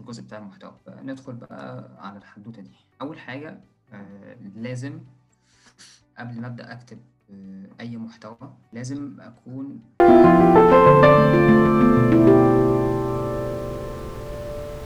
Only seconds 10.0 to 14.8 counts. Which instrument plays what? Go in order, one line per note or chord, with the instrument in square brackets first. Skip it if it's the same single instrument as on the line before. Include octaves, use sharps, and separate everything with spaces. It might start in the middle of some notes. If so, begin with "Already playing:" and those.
Already playing: [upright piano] F4 G4 B4
[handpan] B3 [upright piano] E4
[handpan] F3 [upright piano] F4
[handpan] F3 [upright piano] G4
[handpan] F3 [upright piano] A4
[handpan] C4 [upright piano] C5
[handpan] D3 [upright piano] C5
[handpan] C4 [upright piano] D5
[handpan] A3
F4
A3
A3
B3
B2
E4
G4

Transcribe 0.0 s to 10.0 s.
بالجزء بتاع المحتوى. ندخل بقى على الحدوتة دي. أول حاجة آه لازم قبل ما أبدأ أكتب آه أي محتوى لازم أكون